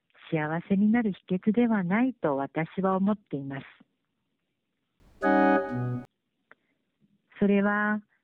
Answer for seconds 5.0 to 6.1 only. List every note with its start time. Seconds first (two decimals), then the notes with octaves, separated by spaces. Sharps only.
5.23 G3 C#4 D#4 D#5 F#5 G#5
5.71 B2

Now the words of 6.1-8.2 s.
それは